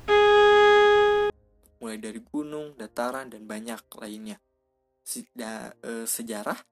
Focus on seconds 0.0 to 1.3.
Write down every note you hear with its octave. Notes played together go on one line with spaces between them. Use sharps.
G#4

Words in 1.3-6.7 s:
Mulai dari gunung, dataran dan banyak lainnya. Da, e, sejarah